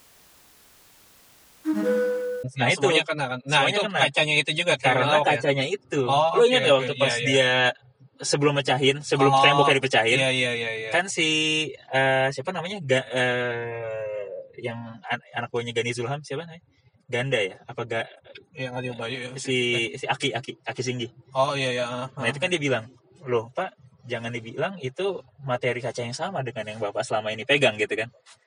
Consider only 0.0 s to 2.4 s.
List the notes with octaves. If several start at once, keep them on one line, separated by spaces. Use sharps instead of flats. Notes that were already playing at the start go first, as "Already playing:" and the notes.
D#4
G#3
B4